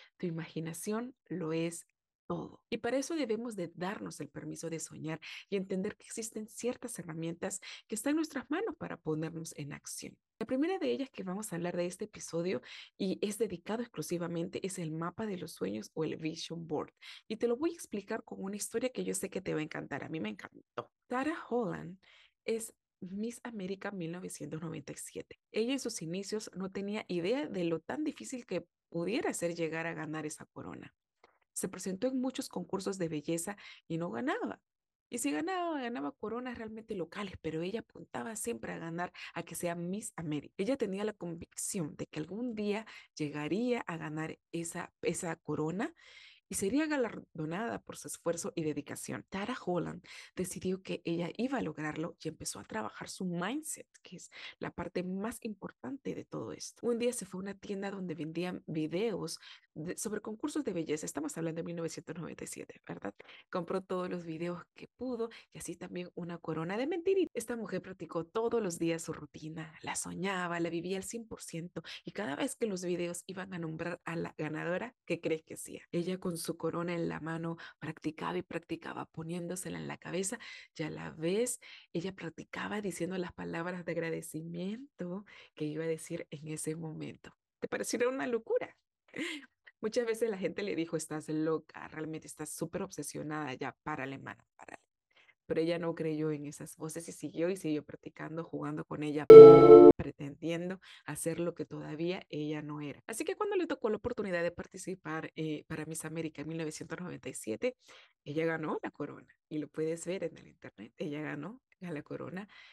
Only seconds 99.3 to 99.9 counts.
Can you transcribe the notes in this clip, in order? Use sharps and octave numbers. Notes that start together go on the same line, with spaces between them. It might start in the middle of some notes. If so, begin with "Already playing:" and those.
Already playing: F2 C#3 E3 A4
D4 F4